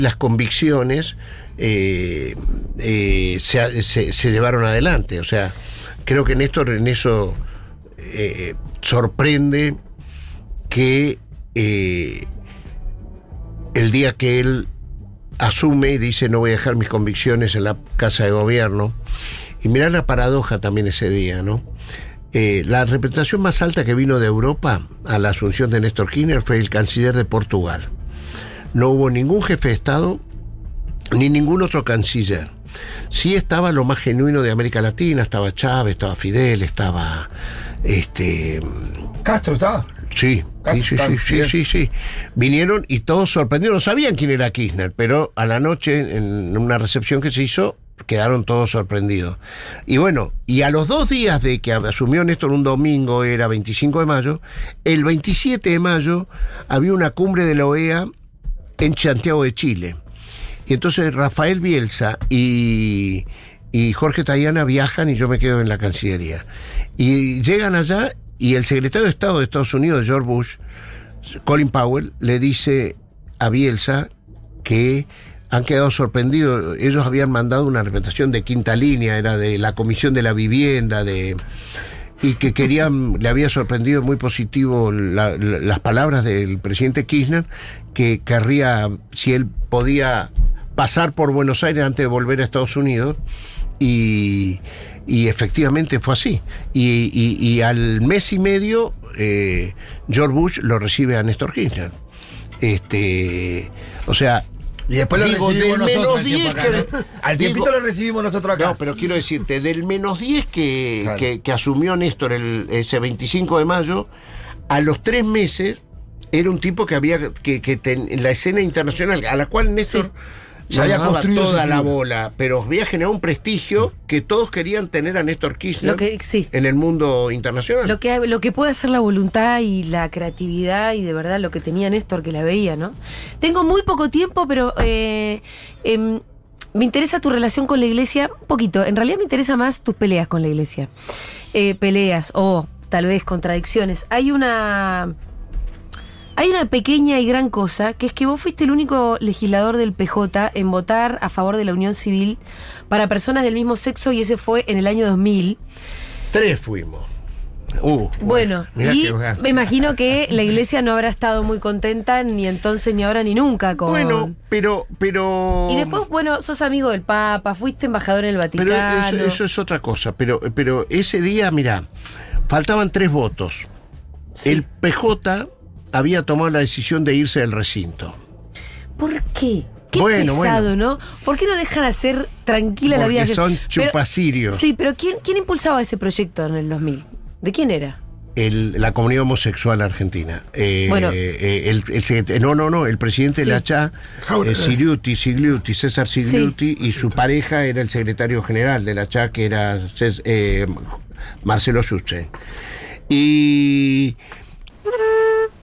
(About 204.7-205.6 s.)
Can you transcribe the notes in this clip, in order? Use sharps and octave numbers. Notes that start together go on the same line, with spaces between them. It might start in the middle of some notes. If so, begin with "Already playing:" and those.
G#4
B4
A4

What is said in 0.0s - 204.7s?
y las convicciones eh, eh, se, se- se llevaron adelante. O sea, creo que Néstor en eso sorprende que eh, el día que él asume y dice no voy a dejar mis convicciones en la casa de gobierno. Y mirá la paradoja también ese día, ¿no? Eh, la representación más alta que vino de Europa a la asunción de Néstor Kirchner fue el canciller de Portugal. No hubo ningún jefe de Estado ni ningún otro canciller. Sí estaba lo más genuino de América Latina, estaba Chávez, estaba Fidel, estaba este Castro estaba. Sí, sí, sí, sí, sí, sí, sí. Vinieron y todos sorprendidos. No sabían quién era Kirchner, pero a la noche, en una recepción que se hizo, quedaron todos sorprendidos. Y bueno, y a los dos días de que asumió Néstor un domingo, era 25 de mayo, el 27 de mayo había una cumbre de la OEA en Santiago de Chile. Y entonces Rafael Bielsa y, y Jorge Tayana viajan y yo me quedo en la Cancillería. Y llegan allá y el secretario de Estado de Estados Unidos, George Bush, Colin Powell, le dice a Bielsa que han quedado sorprendidos. Ellos habían mandado una representación de quinta línea, era de la Comisión de la Vivienda, de y que querían, le había sorprendido muy positivo la- la- las palabras del presidente Kirchner, que querría, si él podía pasar por Buenos Aires antes de volver a Estados Unidos, y, y efectivamente fue así. Y, y- y al mes y medio, eh, George Bush lo recibe a Néstor Kirchner. Este, o sea, Y después lo Digo, recibimos nosotros. menos al tiempo 10 acá, que- ¿no? Al tiempito digo- lo recibimos nosotros acá. no, pero quiero decirte, del menos 10 que, Claro. que, que asumió Néstor el, ese 25 de mayo, a los tres meses era un tipo que había que, que ten- en la escena internacional, a la cual Néstor no había construido toda la bola, pero había generado un prestigio que todos querían tener a Néstor Kirchner Lo que, sí. en el mundo internacional. Lo que, lo que puede hacer la voluntad y la creatividad y de verdad lo que tenía Néstor que la veía, ¿no? Tengo muy poco tiempo, pero eh, em, me interesa tu relación con la iglesia un poquito. En realidad me interesa más tus peleas con la iglesia. Eh, peleas o tal vez contradicciones. Hay una... Hay una pequeña y gran cosa, que es que vos fuiste el único legislador del PJ en votar a favor de la unión civil para personas del mismo sexo y ese fue en el año 2000. Tres fuimos. Uh, Bueno, mirá y me imagino que la iglesia no habrá estado muy contenta ni entonces, ni ahora, ni nunca con... Bueno, pero, pero. y después, bueno, sos amigo del Papa, fuiste embajador en el Pero Vaticano. eso, eso es otra cosa. Pero, pero ese día, mira, faltaban tres votos. Sí. El PJ había tomado la decisión de irse del recinto. ¿Por qué? Qué Bueno, pesado, ¿no? ¿Por qué no dejan hacer tranquila la Porque vida? son Pero- chupacirios. sí, pero ¿quién, ¿quién impulsaba ese proyecto en el 2000? ¿De quién era? el- la comunidad homosexual argentina. Eh, Bueno. eh, el, el secret- no, no, no, el presidente Sí. de la CHA, eh, Siliuti, Sigliuti, César Sigliuti, y su pareja era el secretario general de la CHA, que era Cés- eh, Marcelo Suche. Y